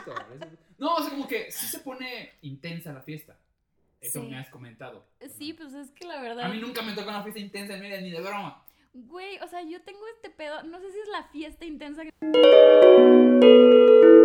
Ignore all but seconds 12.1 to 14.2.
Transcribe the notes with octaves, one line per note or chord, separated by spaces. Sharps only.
D#4
D#4 B4
C#5
G#4 B4 D#5
D#4
F#4 C#5
B3
B3
B3
A4 B4
A4
A4
A4
E4